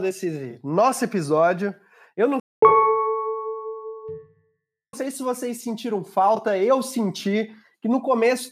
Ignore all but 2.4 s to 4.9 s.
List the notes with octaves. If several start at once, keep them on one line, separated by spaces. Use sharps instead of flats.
A4 C#6